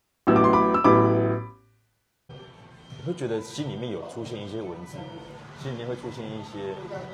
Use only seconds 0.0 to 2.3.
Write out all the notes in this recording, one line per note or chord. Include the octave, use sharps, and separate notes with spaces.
A1 A2 F#3 B3 E4 E6
D6
C6
B5 D6
E6
A1 A2 F#3 B3 E4 B5 D6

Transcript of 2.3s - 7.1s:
你会觉得心里面有出现一些文字，心里面会出现一些，